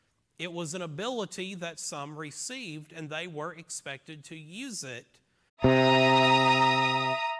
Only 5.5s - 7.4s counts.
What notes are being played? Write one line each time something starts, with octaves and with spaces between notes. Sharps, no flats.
C3 E5 A#5 D#6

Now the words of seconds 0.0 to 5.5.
It was an ability that some received, and they were expected to use it